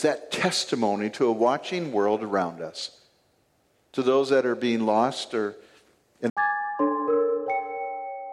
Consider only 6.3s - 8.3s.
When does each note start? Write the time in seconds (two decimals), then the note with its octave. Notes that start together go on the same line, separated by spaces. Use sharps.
6.37 G#5 D6 G#6 A6
6.79 D4 A4 C#5 C6
7.08 A#4 E6
7.46 C#5 G5 C#7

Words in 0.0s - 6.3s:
that testimony to a watching world around us. To those that are being lost or in